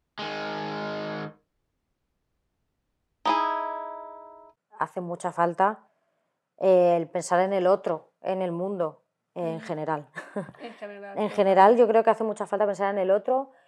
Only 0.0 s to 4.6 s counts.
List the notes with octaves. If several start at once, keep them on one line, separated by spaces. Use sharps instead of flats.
D#3 G#3
D#4 E4 G#4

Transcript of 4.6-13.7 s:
hace mucha falta eh, el pensar en el otro, en el mundo, en general. En general. en general yo creo que hace mucha falta pensar en el otro